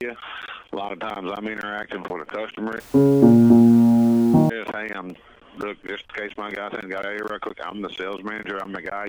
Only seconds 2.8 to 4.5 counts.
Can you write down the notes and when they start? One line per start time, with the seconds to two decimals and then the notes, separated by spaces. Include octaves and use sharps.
2.94 C#3
3.22 A#2
3.50 A#2
4.34 D#3